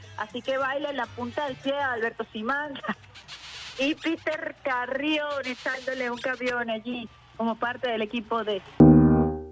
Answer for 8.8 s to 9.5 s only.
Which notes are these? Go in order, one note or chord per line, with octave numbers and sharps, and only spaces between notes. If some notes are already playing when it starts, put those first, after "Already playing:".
Already playing: D#2 D#3 B3